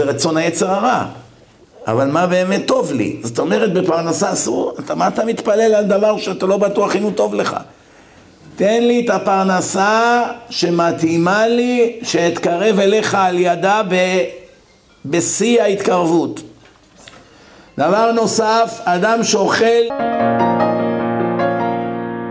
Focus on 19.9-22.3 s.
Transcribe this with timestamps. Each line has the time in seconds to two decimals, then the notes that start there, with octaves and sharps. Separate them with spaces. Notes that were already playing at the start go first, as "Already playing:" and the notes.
Already playing: C#4 D#5 G#5
19.99 A#3 C#5 F5
20.12 D#5
20.19 A#2 C#5 F5
20.39 F3 F5 A#5
20.59 C#4 D#5 G#5
20.79 A#3
20.99 A#2
21.20 F3
21.39 C#4 C#5 F5
21.59 A#3 F5 A#5